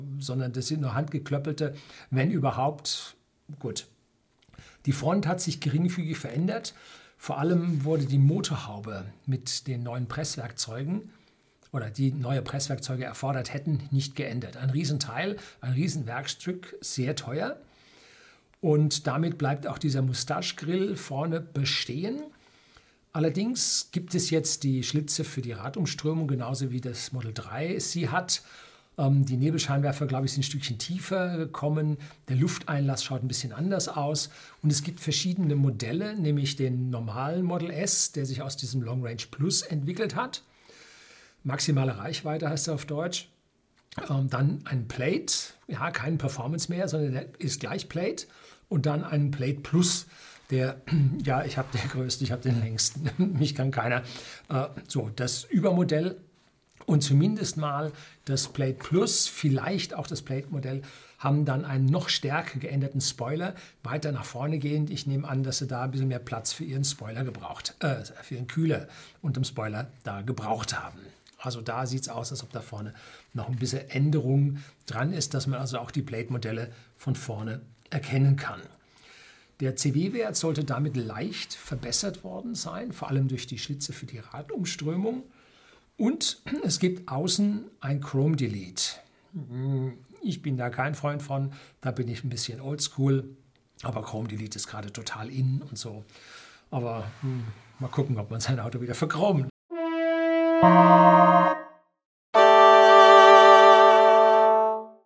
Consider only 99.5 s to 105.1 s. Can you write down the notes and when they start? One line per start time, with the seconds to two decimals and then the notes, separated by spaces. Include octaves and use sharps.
99.73 E4
100.63 F3 D#4 C#5 D#5 F5 A#5 C6
102.35 A3 G4 D5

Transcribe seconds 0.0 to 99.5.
sondern das sind nur handgeklöppelte, wenn überhaupt. Gut. Die Front hat sich geringfügig verändert Vor allem wurde die Motorhaube mit den neuen Presswerkzeugen oder die neue Presswerkzeuge erfordert hätten, nicht geändert. Ein Riesenteil, ein Riesenwerkstück, sehr teuer. Und damit bleibt auch dieser Mustache-Grill vorne bestehen. Allerdings gibt es jetzt die Schlitze für die Radumströmung, genauso wie das Model 3 sie hat. Ähm, die Nebelscheinwerfer, glaube ich, sind ein Stückchen tiefer gekommen. Der Lufteinlass schaut ein bisschen anders aus. Und es gibt verschiedene Modelle, nämlich den normalen Model S, der sich aus diesem Long Range Plus entwickelt hat. Maximale Reichweite heißt er auf Deutsch. Ähm, dann ein Plate, ja, kein Performance mehr, sondern der ist gleich Plate. Und dann ein Plate Plus, der, ja, ich habe den größten, ich habe den längsten, mich kann keiner. Äh, so, das Übermodell und zumindest mal das Plate Plus, vielleicht auch das Plate-Modell, haben dann einen noch stärker geänderten Spoiler, weiter nach vorne gehend. Ich nehme an, dass sie da ein bisschen mehr Platz für ihren Spoiler gebraucht, äh, für ihren Kühler unterm Spoiler da gebraucht haben. Also da sieht es aus, als ob da vorne noch ein bisschen Änderung dran ist, dass man also auch die Plate-Modelle von vorne erkennen kann. Der CW-Wert sollte damit leicht verbessert worden sein, vor allem durch die Schlitze für die Radumströmung. Und es gibt außen ein Chrome Delete. Ich bin da kein Freund von, da bin ich ein bisschen oldschool, aber Chrome Delete ist gerade total in und so. Aber hm, mal gucken, ob man sein Auto wieder verchromen